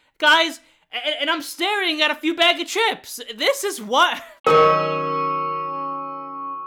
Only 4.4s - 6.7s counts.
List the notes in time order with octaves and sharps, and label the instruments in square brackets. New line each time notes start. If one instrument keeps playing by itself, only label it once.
[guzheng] D#3 F#3 D#4 [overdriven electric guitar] C#4 [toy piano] A#4 [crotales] C#6 E6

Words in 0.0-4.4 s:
guys, and, I'm staring at a few bag of chips. This is what